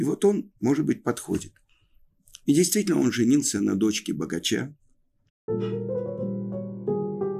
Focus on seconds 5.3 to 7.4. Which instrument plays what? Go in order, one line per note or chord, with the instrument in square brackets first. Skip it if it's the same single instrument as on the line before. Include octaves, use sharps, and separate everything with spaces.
[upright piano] A#1 A#2 G3 A4
A4
A#4
C5
B4
C#5
A#1 A#2 G3 C5
C#5
A#1 A#2 G3 G#4
G4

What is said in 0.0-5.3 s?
вот он, может быть, подходит. И действительно он женился на дочке богача,